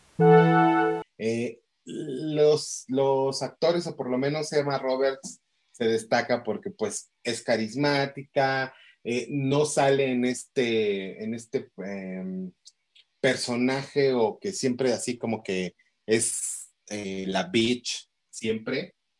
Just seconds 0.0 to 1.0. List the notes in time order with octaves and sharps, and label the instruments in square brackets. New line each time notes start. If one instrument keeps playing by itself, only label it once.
[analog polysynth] E3 A4 F#5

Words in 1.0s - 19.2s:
eh, los, los actores, o por lo menos Emma Roberts, se destaca porque pues es carismática, eh, no sale en este, en este em, personaje o que siempre así como que es eh, la bitch, siempre.